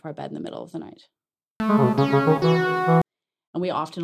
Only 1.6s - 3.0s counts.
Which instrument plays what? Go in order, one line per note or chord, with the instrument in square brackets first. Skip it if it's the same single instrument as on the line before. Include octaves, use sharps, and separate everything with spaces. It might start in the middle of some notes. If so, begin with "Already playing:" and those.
Already playing: [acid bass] A3
[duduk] G#3
C#3
B2
[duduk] C#3 [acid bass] C#4
[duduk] C#3
D#3
[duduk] E3 [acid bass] F#4
[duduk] E3